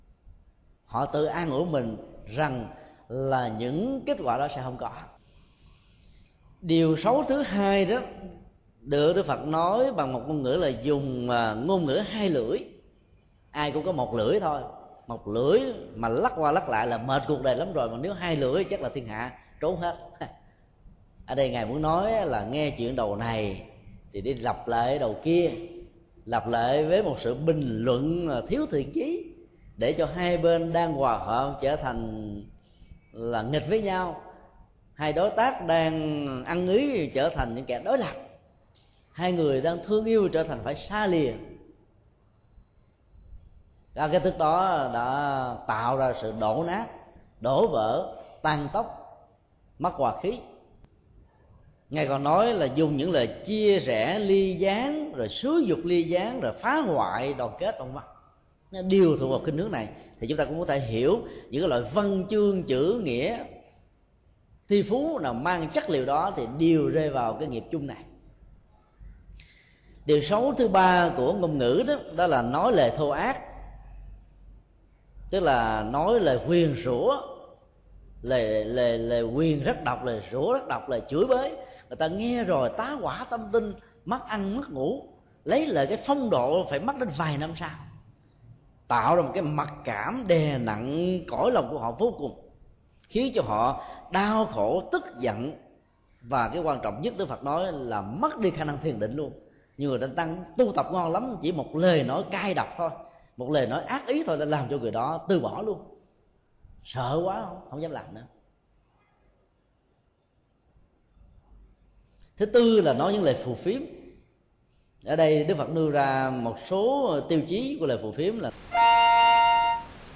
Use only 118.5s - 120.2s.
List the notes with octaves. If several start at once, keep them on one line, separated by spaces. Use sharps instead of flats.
F5 A#5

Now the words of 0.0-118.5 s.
Họ tự an ủi mình rằng là những kết quả đó sẽ không có. Điều xấu thứ hai đó Được Đức Phật nói bằng một ngôn ngữ là dùng à, ngôn ngữ hai lưỡi. Ai cũng có một lưỡi thôi một lưỡi mà lắc qua lắc lại là mệt cuộc đời lắm rồi, mà nếu hai lưỡi chắc là thiên hạ, trốn hết. Ở đây ngài muốn nói là nghe chuyện đầu này thì đi lặp lại đầu kia, lặp lại với một sự bình luận thiếu thiện chí để cho hai bên đang hòa hợp trở thành là nghịch với nhau. Hai đối tác đang ăn ý trở thành những kẻ đối lập. Hai người đang thương yêu trở thành phải xa lìa các cái thức đó đã tạo ra sự đổ nát, đổ vỡ, tan tốc mất hòa khí. Ngài còn nói là dùng những lời chia rẽ, ly gián, rồi xúi dục ly gián, rồi phá hoại, đoàn kết trong mắt nó điều thuộc vào kinh nước này. Thì chúng ta cũng có thể hiểu những cái loại văn chương, chữ, nghĩa, thi phú nào mang chất liệu đó thì đều rơi vào cái nghiệp chung này. Điều xấu thứ ba của ngôn ngữ đó đó là nói lời thô ác tức là nói lời quyền rủa, lời lời lời quyền rất độc, lời rủa rất độc, lời chửi bới. Người ta nghe rồi tá quả tâm tinh, mất ăn, mất ngủ. Lấy lời cái phong độ phải mất đến vài năm sau. Tạo ra một cái mặc cảm đè nặng cõi lòng của họ vô cùng. Khiến cho họ đau khổ, tức giận. Và cái quan trọng nhất Đức Phật nói là mất đi khả năng thiền định luôn. Nhiều người ta tăng tu tập ngon lắm, chỉ một lời nói cay độc thôi một lời nói ác ý thôi đã làm cho người đó từ bỏ luôn. Sợ quá, không không dám làm nữa. Thứ tư là nói những lời phù phiếm. Ở đây đức phật đưa ra một số tiêu chí của lời phù phiếm là